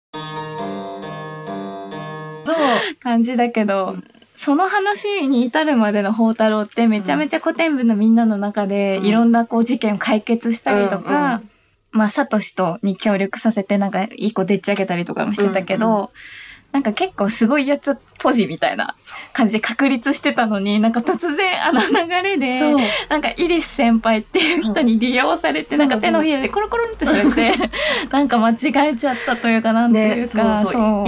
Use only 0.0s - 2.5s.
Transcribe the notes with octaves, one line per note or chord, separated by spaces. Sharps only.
D#3 D#4
A#4
G2 C5
D#3
G2
D#3